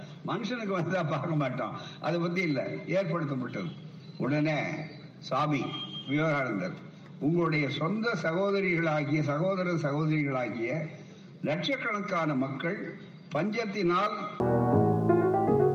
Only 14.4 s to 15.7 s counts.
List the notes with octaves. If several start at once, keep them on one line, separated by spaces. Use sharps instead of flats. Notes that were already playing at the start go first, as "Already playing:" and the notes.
Already playing: E2 B2 G3 A#3 F#4
A1 A2 E3 G#3
F4
F#4
G4
D#2 C#3 F#3 A#3 G#4
F#4